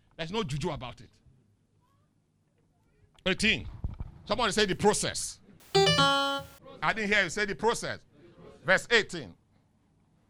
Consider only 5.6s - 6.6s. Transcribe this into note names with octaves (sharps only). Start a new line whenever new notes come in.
G4
D5
C#4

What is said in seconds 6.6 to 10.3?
I didn't hear you say the process. Verse 18.